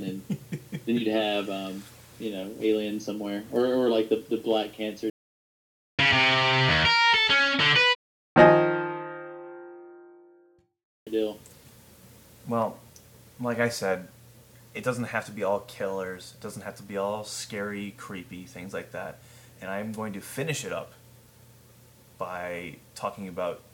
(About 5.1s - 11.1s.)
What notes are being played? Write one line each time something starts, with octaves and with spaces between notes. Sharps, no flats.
C#3
C3
D#2
A#4
A4
C#4
D3
B4
D#3 F3 D#5 G#5